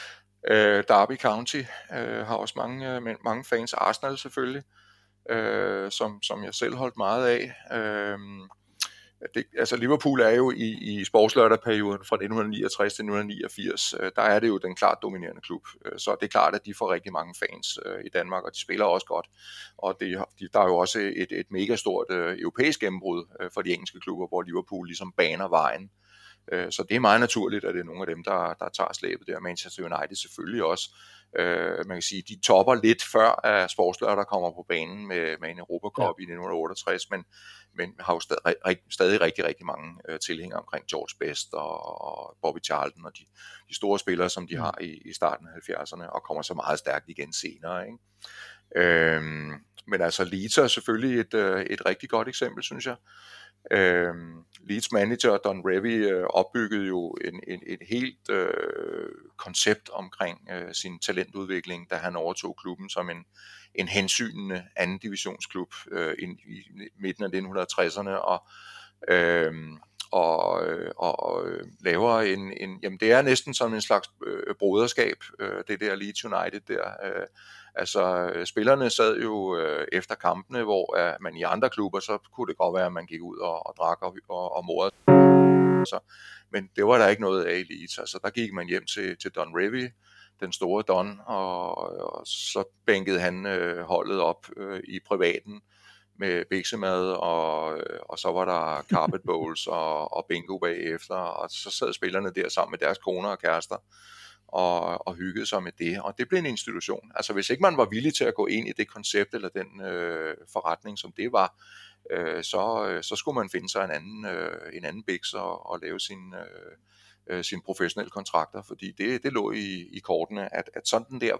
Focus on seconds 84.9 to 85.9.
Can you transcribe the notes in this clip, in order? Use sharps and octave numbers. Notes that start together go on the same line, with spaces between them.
C#3 F#3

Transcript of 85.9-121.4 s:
sig, men det var der ikke noget af i Leeds. Altså der gik man hjem til, til Don Revy, den store Don, og, og så bænkede han øh, holdet op øh, i privaten, med biksemad, og, og så var der carpet bowls og, og bingo bagefter, og så sad spillerne der sammen med deres koner og kærester, og, og hyggede sig med det, og det blev en institution. Altså hvis ikke man var villig til at gå ind i det koncept eller den øh, forretning, som det var, øh, så, øh, så skulle man finde sig en anden, øh, en anden biks og, og lave sin, øh, øh, sine professionelle kontrakter, fordi det, det lå i, i kortene, at, at sådan der